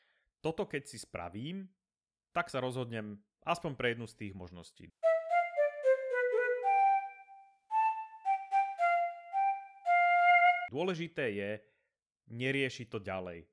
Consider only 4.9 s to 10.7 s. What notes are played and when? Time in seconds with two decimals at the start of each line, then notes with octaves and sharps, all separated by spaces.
5.03 E5
5.30 F5
5.57 D5
5.84 C5
6.11 B4
6.32 A4
6.38 B4
6.64 G5
7.71 A5
8.25 G5
8.52 G5
8.79 F5
9.33 G5
9.86 F5